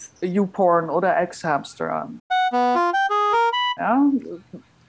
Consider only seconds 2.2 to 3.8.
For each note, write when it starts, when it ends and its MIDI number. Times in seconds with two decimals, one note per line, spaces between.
2.31 2.48 78
2.53 2.75 59
2.75 2.90 65
2.94 3.06 79
3.10 3.33 68
3.33 3.49 70
3.53 3.71 83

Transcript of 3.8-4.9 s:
Ja?